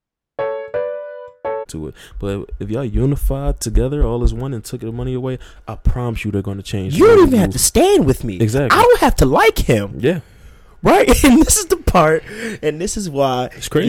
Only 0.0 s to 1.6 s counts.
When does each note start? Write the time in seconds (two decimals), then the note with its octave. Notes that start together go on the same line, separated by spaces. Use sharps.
0.39 A4 C#5
0.74 B4 D5
1.45 A4 C#5